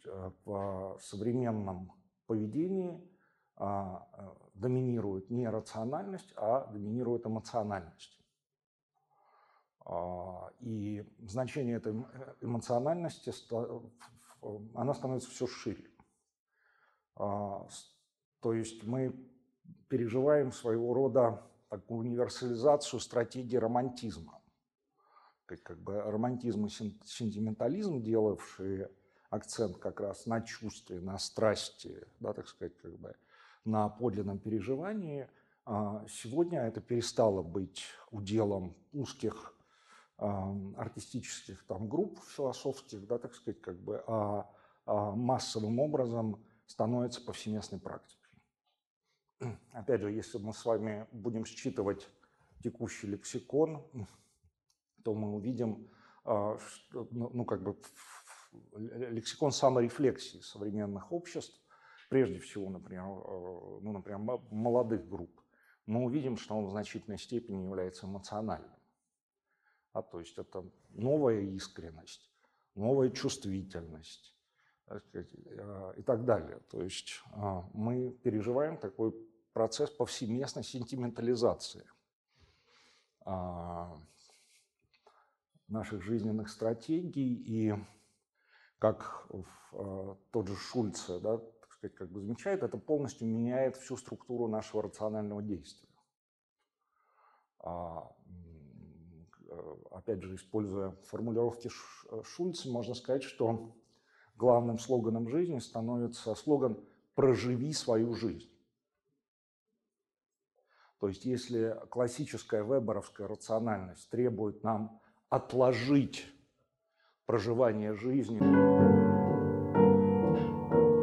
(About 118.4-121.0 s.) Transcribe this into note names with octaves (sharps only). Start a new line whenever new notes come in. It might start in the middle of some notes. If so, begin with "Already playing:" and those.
Already playing: G2 D3 G3 A#3 C#4 C#5
B4
G2 D3 G3 A#3
G2 D3 G3 A#3
G2 D3 G3 A#3 A#4
E2 D3 A#3
E2 D3 A#3 A#4